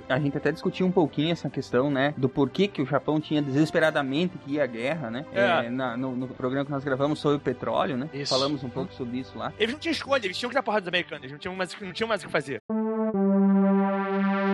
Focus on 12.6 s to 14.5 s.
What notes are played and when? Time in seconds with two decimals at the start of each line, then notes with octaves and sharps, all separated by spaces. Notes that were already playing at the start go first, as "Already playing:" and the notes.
12.69 A3
13.14 G3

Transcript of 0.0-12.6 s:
A gente até discutiu um pouquinho essa questão, né? Do porquê que o Japão tinha desesperadamente que ir à guerra, né? É. É, na- no, no programa que nós gravamos sobre o petróleo, né? Isso. Falamos um pouco sobre isso lá. Eles não tinham escolha, eles tinham que dar porrada dos americanos, eles não tinham mais, não tinham mais o que fazer.